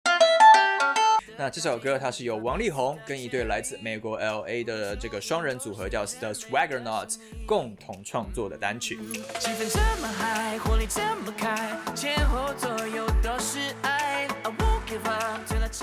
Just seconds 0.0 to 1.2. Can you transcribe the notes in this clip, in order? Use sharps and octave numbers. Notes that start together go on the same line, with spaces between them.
F4
E5
A5
G4
C#4
A4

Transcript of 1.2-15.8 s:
那这首歌它是由王力宏跟一对来自美国 LA 的这个双人组合叫 The Swagger Nots 共同创作的单曲。气氛这么嗨，火力这么开，前后左右都是爱，I won't give up。